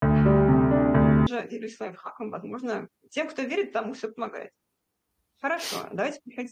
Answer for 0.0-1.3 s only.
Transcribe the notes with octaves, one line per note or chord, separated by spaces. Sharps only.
D2
G3
C3
D4
D2